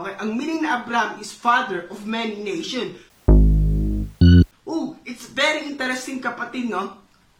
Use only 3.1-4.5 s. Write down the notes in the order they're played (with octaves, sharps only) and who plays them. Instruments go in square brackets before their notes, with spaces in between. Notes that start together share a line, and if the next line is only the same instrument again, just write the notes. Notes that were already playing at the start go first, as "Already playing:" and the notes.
[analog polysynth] G#1
[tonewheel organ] F2 F#6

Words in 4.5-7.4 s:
Oh, it's very interesting kapatid, no?